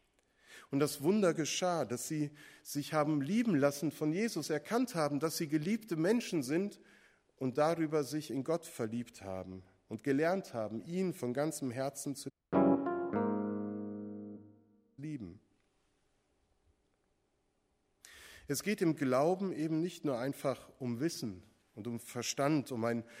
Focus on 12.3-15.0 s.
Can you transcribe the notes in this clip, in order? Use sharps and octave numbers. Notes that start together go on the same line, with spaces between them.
F#2 C#3 E3 G3 C#4 E4
F4
G#2 A#3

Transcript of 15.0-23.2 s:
lieben. Es geht im Glauben eben nicht nur einfach um Wissen und um Verstand, um ein